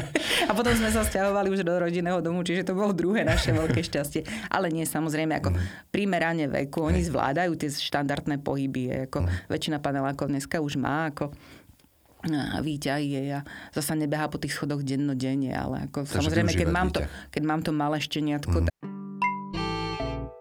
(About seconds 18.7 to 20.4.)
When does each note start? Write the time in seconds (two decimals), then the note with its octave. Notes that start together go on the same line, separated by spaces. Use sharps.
18.83 D3 G3
19.22 B5 C7
19.54 G#1 E3 G4 A4
20.00 A#1 C#3 B4 E5